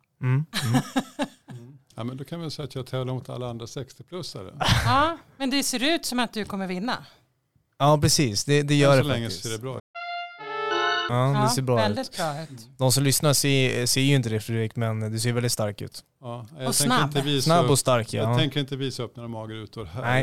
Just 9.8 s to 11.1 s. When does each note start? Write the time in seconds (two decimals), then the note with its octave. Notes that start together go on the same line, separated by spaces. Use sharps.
9.95 F5
10.40 D3 G#4 A4
10.71 F4 F#6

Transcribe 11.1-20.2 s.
Ja, det ser bra väldigt ut. bra ut. De som lyssnar ser, ser ju inte det Fredrik, men du ser väldigt stark ut. Ja, och snabb. snabb och stark ja. Jag tänker inte visa upp några magrutor här Nej.